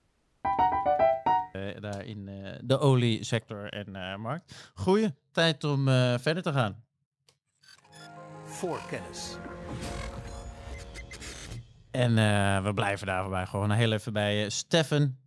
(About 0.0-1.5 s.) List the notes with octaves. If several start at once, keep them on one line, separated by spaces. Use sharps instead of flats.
G5 B5
F#5 A#5
G5 B5
D5 F#5
E5 G5
F#5 A#5